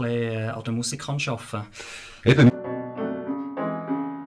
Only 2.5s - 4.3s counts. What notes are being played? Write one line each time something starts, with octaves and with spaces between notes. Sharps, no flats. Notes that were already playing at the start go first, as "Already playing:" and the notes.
Already playing: B2 F#3 A3 D4
B2
F#3 A3 D4
C#3
E3 G#3
C#3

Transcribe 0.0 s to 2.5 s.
äh, an der Musik kann arbeiten Eben,